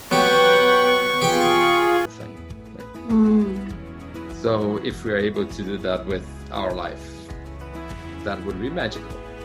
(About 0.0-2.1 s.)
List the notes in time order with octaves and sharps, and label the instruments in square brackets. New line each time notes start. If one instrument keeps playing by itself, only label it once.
[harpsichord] F#3 G4 [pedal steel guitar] B3 [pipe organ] F#5 G5 [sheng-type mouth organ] C#6
[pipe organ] F4 G#4 [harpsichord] G4 G5